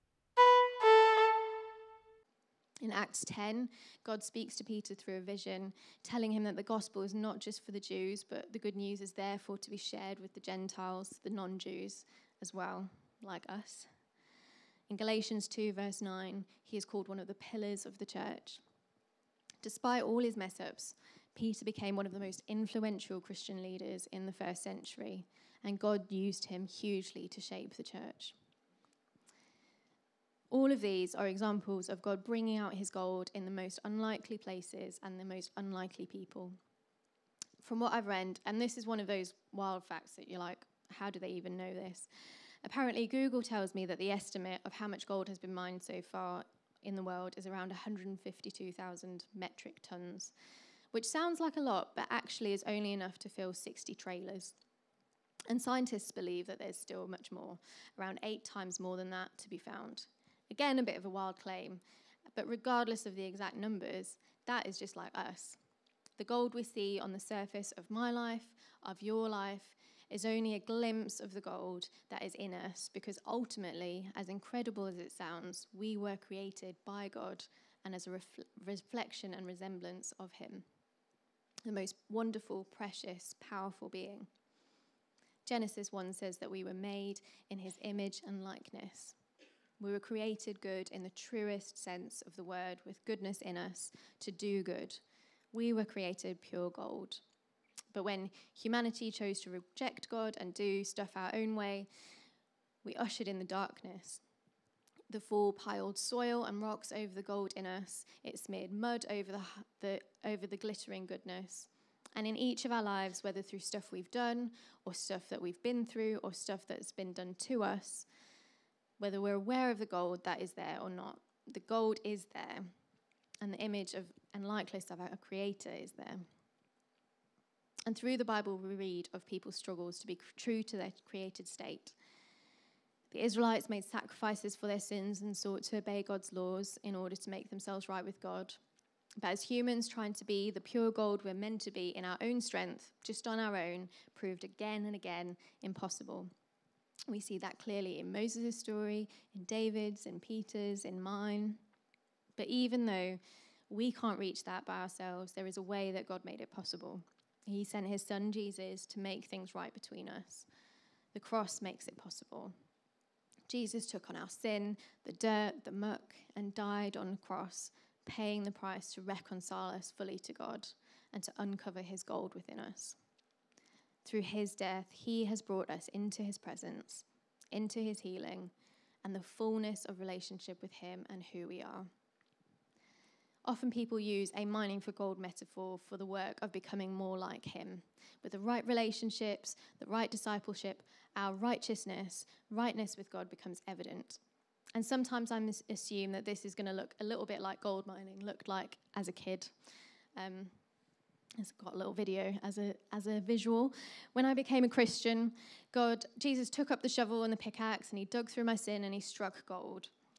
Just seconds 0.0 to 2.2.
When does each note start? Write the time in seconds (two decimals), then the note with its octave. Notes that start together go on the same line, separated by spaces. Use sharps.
0.38 B4
0.82 A4